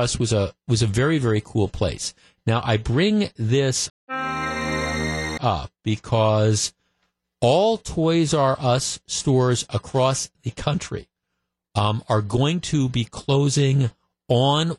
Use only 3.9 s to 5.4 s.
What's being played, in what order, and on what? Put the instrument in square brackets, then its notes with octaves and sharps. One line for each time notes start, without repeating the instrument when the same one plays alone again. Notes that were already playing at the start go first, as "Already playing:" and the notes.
[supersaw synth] D#2 A#6 C7 [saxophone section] C4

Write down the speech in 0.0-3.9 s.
Us was a was a very very cool place. Now I bring this